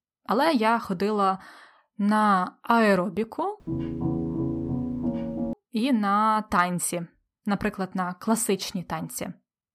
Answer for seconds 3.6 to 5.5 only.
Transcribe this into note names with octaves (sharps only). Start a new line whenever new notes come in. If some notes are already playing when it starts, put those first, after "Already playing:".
E2 C#3 E3
E2 C#3 E3
E2 C#3 E3
E2 C#3 E3
E3 A#3 C#4
E3 A#3 C#4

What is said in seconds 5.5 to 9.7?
і на танці, наприклад, на класичні танці.